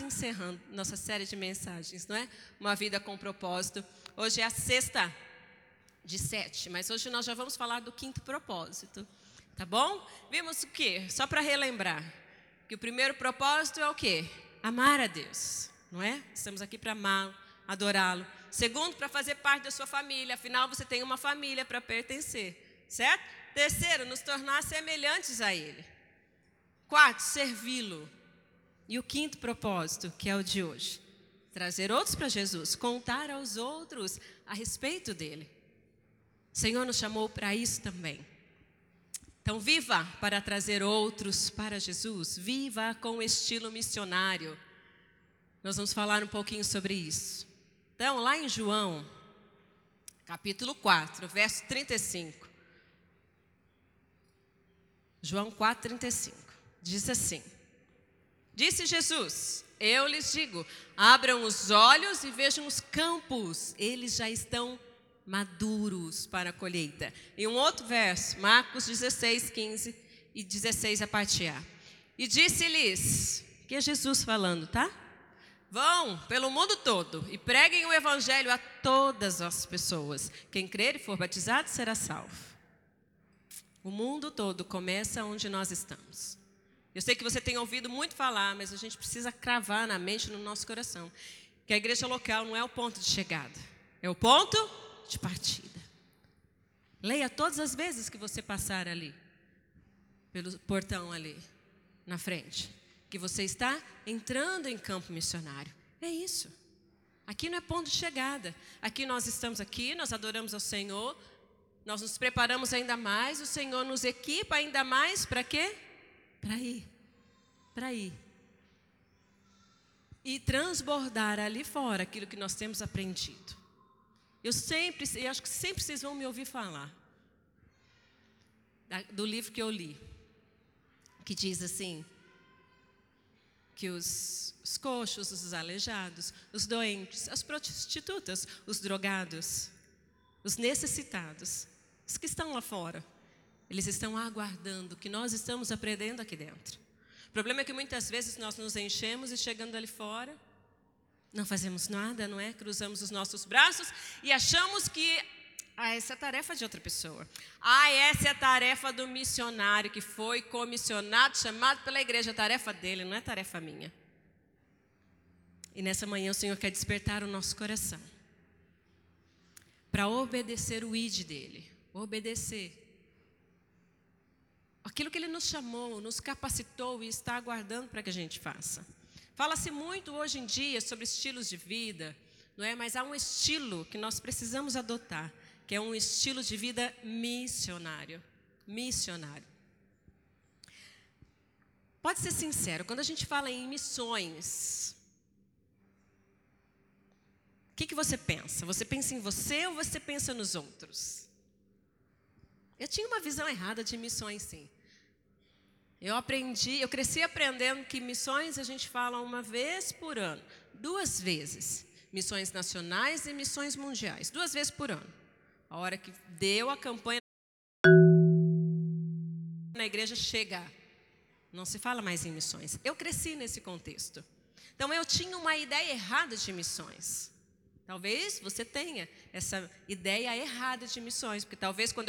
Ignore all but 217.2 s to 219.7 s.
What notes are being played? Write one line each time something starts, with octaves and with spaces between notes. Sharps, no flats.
E3 F#4